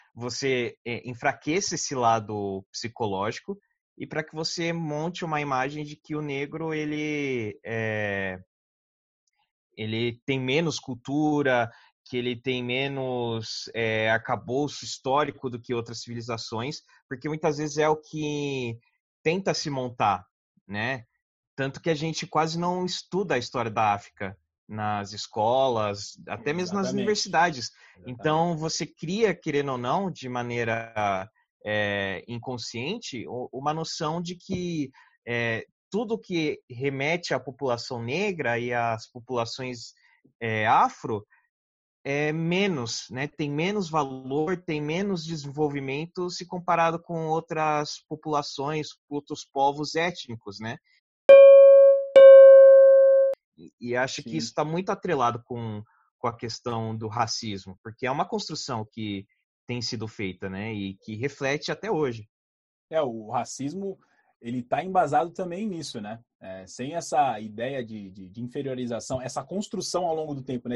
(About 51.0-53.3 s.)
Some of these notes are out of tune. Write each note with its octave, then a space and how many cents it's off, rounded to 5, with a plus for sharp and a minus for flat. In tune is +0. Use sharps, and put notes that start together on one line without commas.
C#5 -10
C#5 -45